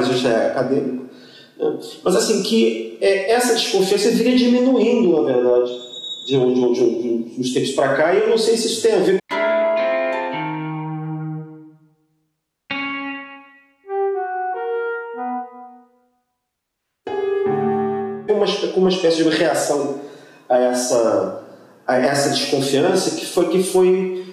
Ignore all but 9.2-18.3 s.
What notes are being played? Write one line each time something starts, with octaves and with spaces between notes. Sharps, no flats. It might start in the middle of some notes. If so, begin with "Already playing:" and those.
A3 D4 E4 G#4 A#4
C4 F4
A5
D#3
C#4
G4
F#4
A#4
B3
G4 G#4
A2 D3